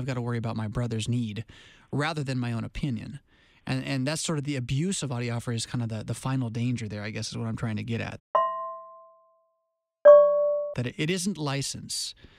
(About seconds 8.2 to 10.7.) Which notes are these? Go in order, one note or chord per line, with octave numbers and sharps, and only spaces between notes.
E5 C6
D5 C#6